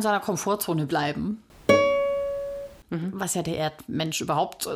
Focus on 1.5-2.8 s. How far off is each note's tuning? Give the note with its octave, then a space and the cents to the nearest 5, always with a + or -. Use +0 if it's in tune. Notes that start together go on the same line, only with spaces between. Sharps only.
C#5 +25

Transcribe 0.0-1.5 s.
seiner Komfortzone bleiben,